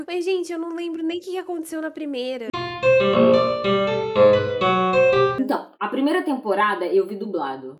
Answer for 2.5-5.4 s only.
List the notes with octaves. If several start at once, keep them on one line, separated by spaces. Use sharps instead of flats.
F4
C5
G3
A#1
D5
G3
A4
G#2
B4
F#3
C5
G4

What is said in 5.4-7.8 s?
Então, a primeira temporada eu vi dublado.